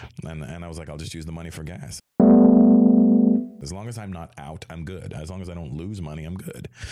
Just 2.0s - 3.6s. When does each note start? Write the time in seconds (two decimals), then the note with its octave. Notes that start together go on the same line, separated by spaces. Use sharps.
2.20 G3 A3 B3